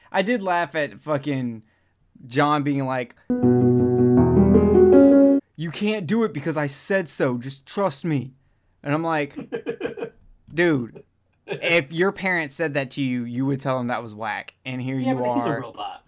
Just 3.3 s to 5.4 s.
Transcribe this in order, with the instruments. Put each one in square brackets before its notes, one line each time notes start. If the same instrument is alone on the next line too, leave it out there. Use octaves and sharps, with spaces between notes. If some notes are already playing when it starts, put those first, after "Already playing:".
Already playing: [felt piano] B3
B2
B2
B2
B2
E2
G3
G#3
F#4
C#4
C#4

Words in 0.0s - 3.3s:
I did laugh at fucking John being like,